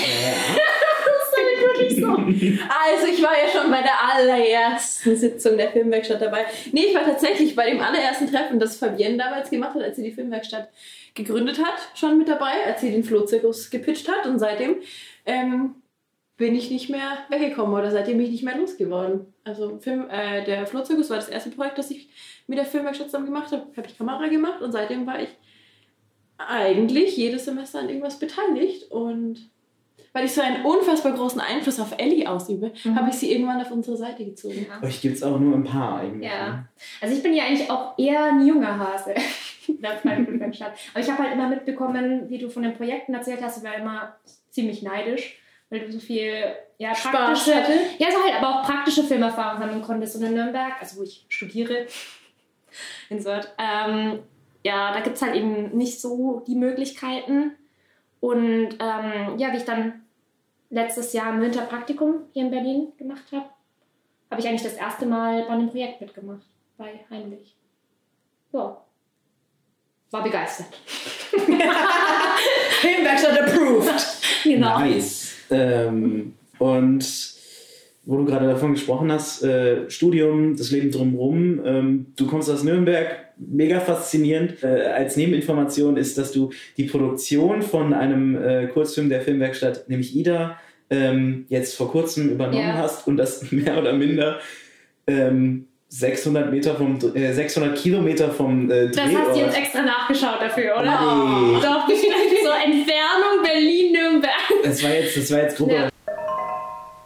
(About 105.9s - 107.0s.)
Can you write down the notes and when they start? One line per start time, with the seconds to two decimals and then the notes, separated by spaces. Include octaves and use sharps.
106.08 D#5
106.18 A#5
106.28 C6
106.38 F#5
106.48 A#5